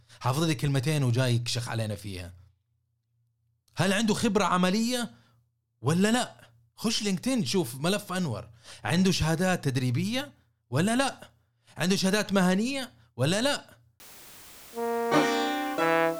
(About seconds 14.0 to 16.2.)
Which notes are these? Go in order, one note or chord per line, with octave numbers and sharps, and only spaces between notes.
A#3
C4 D4 F#4
E3 E5